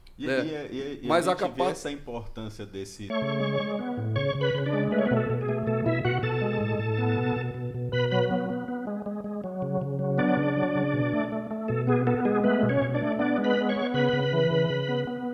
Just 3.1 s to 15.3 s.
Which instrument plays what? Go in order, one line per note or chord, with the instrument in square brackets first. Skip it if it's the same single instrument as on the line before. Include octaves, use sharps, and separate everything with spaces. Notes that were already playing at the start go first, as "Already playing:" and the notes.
Already playing: [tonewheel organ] A3 C#5 C#6
C#3
G#3
G#3
B3
A2
C#3 C#5 C#6
C#3
B4 B5
C#3
D4 D5
G#3
A3 B4
C#5
B3 B4
B2
A4
B2
G#4
A3
B2 A4
B2 E4 E5
B2 F#4 F#5
B2 A4 A5
G#3
A2
A2
B3
B2
B2
B2
B2
B2 B4 B5
F#3 B4 B5
B3
B3
B3
G#3
G#3
G#3
F#3
C#3
C#3
F#3
B3 D4 D5
C#3
F#3
C#3
B2
A3
A3
A3
B2 A4
B3 G#4
B3 A4
G#3 G#4
A3 B3 B4
B2
C#4 C#5
B2
D4 D5
A3
B3 D4 D5
G#3
B4 B5
B3
C#5 C#6
B3
C#3 B4 B5
C#3
E3
C#3
C#3
B3
B3